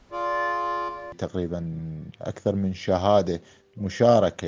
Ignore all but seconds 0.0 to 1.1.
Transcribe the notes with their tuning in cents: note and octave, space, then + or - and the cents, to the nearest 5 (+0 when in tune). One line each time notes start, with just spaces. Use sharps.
F4 +0 G#4 +25 D5 -15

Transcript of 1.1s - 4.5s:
تقريبا أكثر من شهادة مشاركة